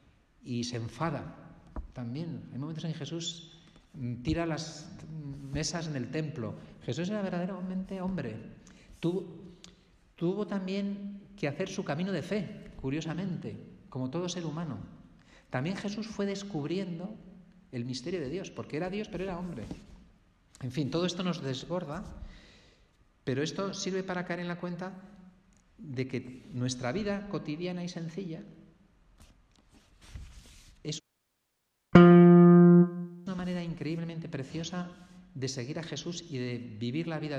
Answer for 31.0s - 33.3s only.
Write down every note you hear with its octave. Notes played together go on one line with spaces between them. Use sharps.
F3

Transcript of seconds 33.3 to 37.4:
una manera increíblemente preciosa de seguir a Jesús y de vivir la vida